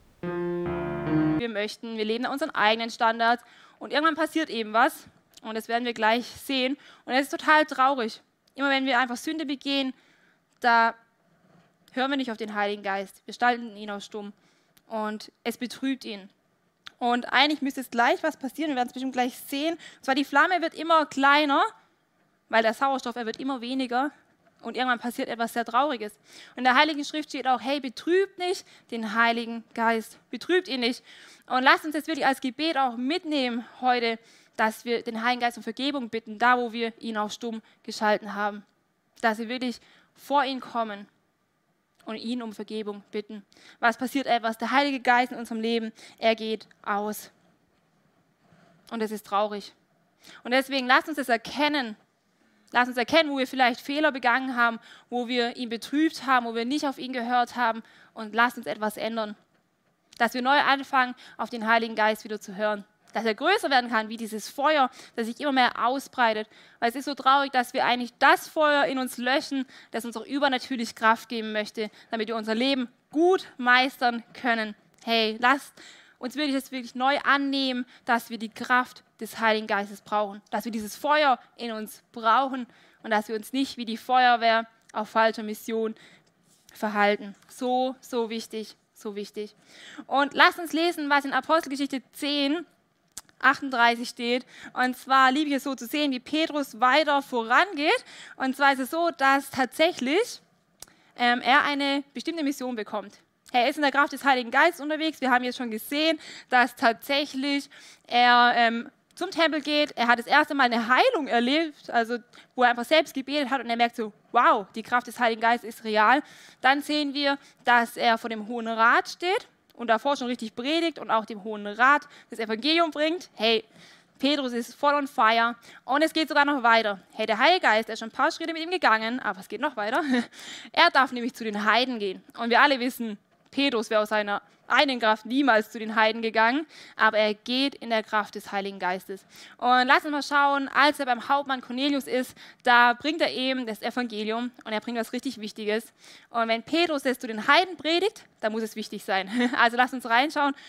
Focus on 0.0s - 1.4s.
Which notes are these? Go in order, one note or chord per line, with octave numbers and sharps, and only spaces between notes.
F3
D2
D#3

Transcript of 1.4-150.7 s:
wir möchten. Wir leben nach unseren eigenen Standards und irgendwann passiert eben was und das werden wir gleich sehen. Und es ist total traurig. Immer wenn wir einfach Sünde begehen, da hören wir nicht auf den Heiligen Geist. Wir stalten ihn auch stumm und es betrübt ihn. Und eigentlich müsste es gleich was passieren, wir werden es bestimmt gleich sehen. Und zwar die Flamme wird immer kleiner, weil der Sauerstoff, er wird immer weniger und irgendwann passiert etwas sehr Trauriges. Und in der Heiligen Schrift steht auch, hey, betrübt nicht den Heiligen Geist, betrübt ihn nicht. Und lasst uns jetzt wirklich als Gebet auch mitnehmen heute, dass wir den Heiligen Geist um Vergebung bitten, da wo wir ihn auch stumm geschalten haben. Dass wir wirklich vor ihn kommen und ihn um Vergebung bitten. Was passiert etwas? Der Heilige Geist in unserem Leben, er geht aus. Und es ist traurig. Und deswegen lasst uns das erkennen. Lasst uns erkennen, wo wir vielleicht Fehler begangen haben, wo wir ihn betrübt haben, wo wir nicht auf ihn gehört haben. Und lasst uns etwas ändern. Dass wir neu anfangen, auf den Heiligen Geist wieder zu hören dass er größer werden kann, wie dieses Feuer, das sich immer mehr ausbreitet. Weil es ist so traurig, dass wir eigentlich das Feuer in uns löschen, das uns auch übernatürlich Kraft geben möchte, damit wir unser Leben gut meistern können. Hey, lasst uns wirklich das wirklich neu annehmen, dass wir die Kraft des Heiligen Geistes brauchen, dass wir dieses Feuer in uns brauchen und dass wir uns nicht wie die Feuerwehr auf falscher Mission verhalten. So, so wichtig, so wichtig. Und lasst uns lesen, was in Apostelgeschichte 10 38 steht. Und zwar liebe ich es so zu sehen, wie Petrus weiter vorangeht. Und zwar ist es so, dass tatsächlich ähm, er eine bestimmte Mission bekommt. Er ist in der Kraft des Heiligen Geistes unterwegs. Wir haben jetzt schon gesehen, dass tatsächlich er ähm, zum Tempel geht. Er hat das erste Mal eine Heilung erlebt, also wo er einfach selbst gebetet hat und er merkt so, wow, die Kraft des Heiligen Geistes ist real. Dann sehen wir, dass er vor dem Hohen Rat steht und davor schon richtig predigt und auch dem Hohen Rat das Evangelium bringt, hey, Petrus ist voll on fire und es geht sogar noch weiter. Hey, der Heilige Geist, ist schon ein paar Schritte mit ihm gegangen, aber es geht noch weiter. Er darf nämlich zu den Heiden gehen. Und wir alle wissen, Petrus wäre aus seiner eigenen Kraft niemals zu den Heiden gegangen, aber er geht in der Kraft des Heiligen Geistes. Und lass uns mal schauen, als er beim Hauptmann Cornelius ist, da bringt er eben das Evangelium und er bringt was richtig Wichtiges. Und wenn Petrus das zu den Heiden predigt, dann muss es wichtig sein. Also lass uns reinschauen.